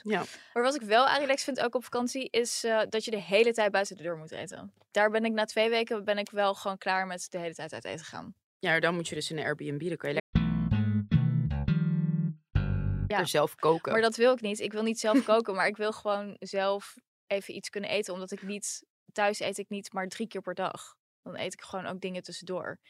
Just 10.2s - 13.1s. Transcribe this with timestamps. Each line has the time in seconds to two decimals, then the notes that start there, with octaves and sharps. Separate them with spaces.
10.35 B1 E3 A3
10.71 G#2 G#3 A3
11.11 B2 D#3 E3 A3
11.50 C#2
11.68 D#3 F3 G3
12.55 G1 F#2